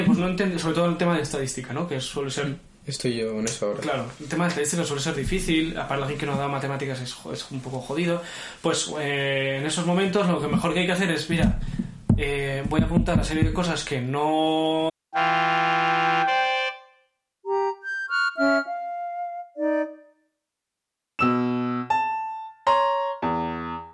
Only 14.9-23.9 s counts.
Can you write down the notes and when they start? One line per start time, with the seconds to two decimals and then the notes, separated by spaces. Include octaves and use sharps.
15.15 E3 F4 G5
16.27 C5 D5
17.45 G4 A#5
17.82 G6
18.08 C#6 F6 F#6
18.37 C#4 E5 F6
18.66 F5
19.56 D#4 D5
21.19 B2 E6 E7
21.90 A5
22.67 C#5 A#5 C6
23.22 E2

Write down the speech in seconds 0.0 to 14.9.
pues no entiendo, sobre todo el tema de estadística, ¿no? Que suele ser Estoy yo en eso ahora. Claro, el tema de estadística suele ser difícil, aparte alguien que no da matemáticas es, un poco jodido. Pues eh, en esos momentos lo que mejor que hay que hacer es, mira, eh, voy a apuntar una serie de cosas que no